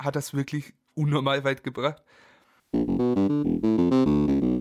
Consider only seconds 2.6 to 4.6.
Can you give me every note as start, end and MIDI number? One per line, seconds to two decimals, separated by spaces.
2.73 2.82 34
2.87 2.98 30
2.99 3.15 47
3.16 3.29 43
3.29 3.39 50
3.44 3.56 28
3.63 3.73 45
3.78 3.91 41
3.91 4.05 48
4.06 4.26 38
4.27 4.41 37
4.42 4.56 35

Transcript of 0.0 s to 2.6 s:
hat das wirklich unnormal weit gebracht.